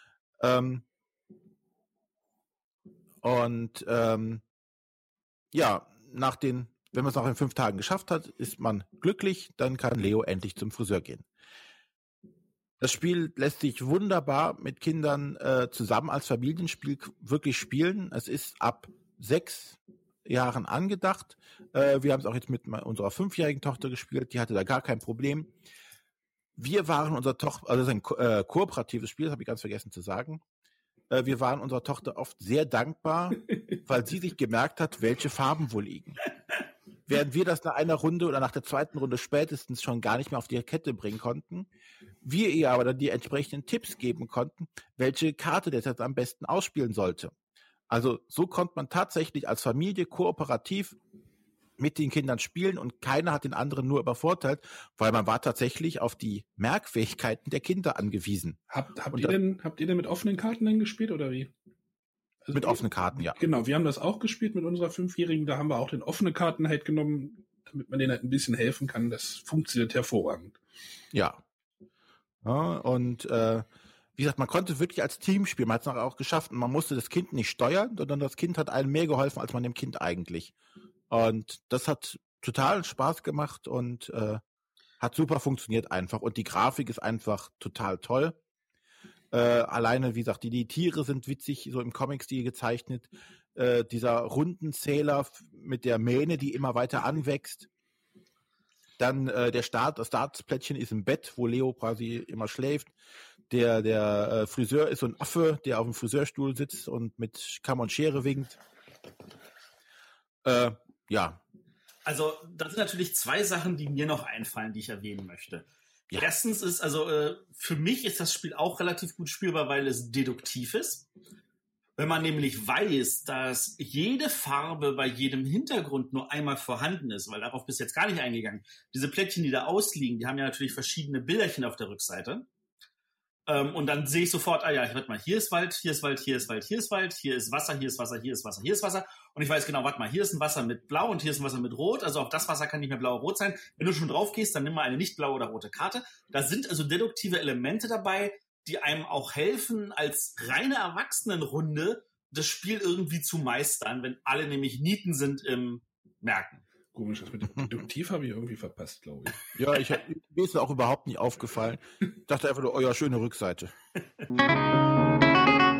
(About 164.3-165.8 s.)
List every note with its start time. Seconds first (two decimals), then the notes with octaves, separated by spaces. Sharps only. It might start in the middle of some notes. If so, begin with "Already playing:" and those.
Already playing: B2
164.39 C#4
164.48 C#2 E4
164.56 D#4
164.72 C#3
164.97 D#2
165.22 C#4 E4
165.35 F#4
165.47 C#4 G#4
165.60 F#4